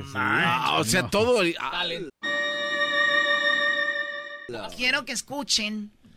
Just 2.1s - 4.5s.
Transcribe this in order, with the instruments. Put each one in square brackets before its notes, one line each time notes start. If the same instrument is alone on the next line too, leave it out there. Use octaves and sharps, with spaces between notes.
[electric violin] D5 A#6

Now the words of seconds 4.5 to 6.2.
Quiero que escuchen